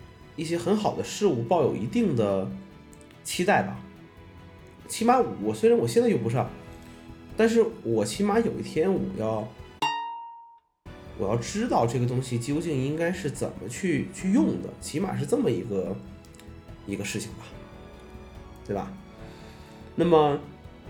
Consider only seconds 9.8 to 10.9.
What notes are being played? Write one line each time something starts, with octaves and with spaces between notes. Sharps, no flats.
A#5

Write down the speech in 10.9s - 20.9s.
我要知道这个东西究竟应该是怎么去去用的，起码是这么一个一个事情吧，对吧？那么，